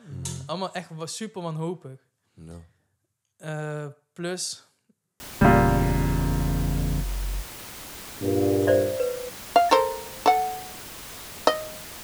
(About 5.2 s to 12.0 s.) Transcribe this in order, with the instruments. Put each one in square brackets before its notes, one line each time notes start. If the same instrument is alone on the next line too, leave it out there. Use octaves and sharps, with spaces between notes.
[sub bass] F#1 [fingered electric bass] E2 C#3 [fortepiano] A#2 G3
[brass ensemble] G2 A#2
[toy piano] C5 D5 E5
B4
[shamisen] F5
A4 A#4 C5
A4 F#5
D#5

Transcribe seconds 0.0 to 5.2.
Mhm. Allemaal echt wa- super wanhopig. Ja. Eh, plus,